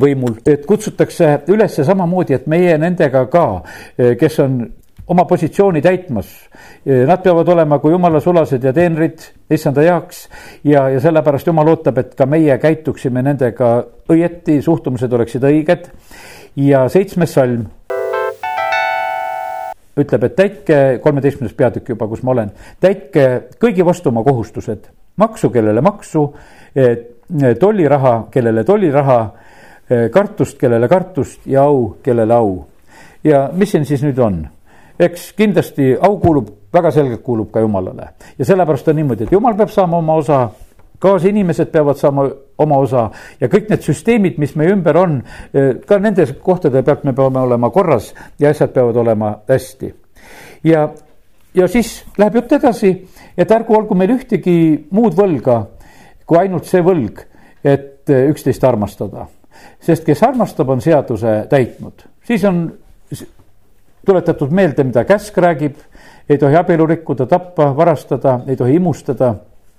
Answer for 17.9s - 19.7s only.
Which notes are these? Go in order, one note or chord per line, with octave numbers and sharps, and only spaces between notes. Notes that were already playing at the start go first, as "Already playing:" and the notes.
Already playing: G4 B4 C5 E5
A4
A4 C5
F#5 A5
E5 G5
F#5 A5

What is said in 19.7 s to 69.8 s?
ütleb, et täitke, kolmeteistkümnes peatükk juba, kus ma olen, täitke kõigi vastu oma kohustused, maksu, kellele maksu, tolliraha, kellele tolliraha, kartust, kellele kartust ja au, kellele au. ja mis siin siis nüüd on? eks kindlasti au kuulub, väga selgelt kuulub ka Jumalale ja sellepärast on niimoodi, et Jumal peab saama oma osa kaasinimesed peavad saama oma osa ja kõik need süsteemid, mis meie ümber on, eh, ka nendes kohtade pealt me peame olema korras ja asjad peavad olema hästi. ja, ja siis läheb jutt edasi, et ärgu olgu meil ühtegi muud võlga kui ainult see võlg, et eh, üksteist armastada. sest kes armastab, on seaduse täitnud, siis on tuletatud meelde, mida käsk räägib, ei tohi abielu rikkuda, tappa, varastada, ei tohi imustada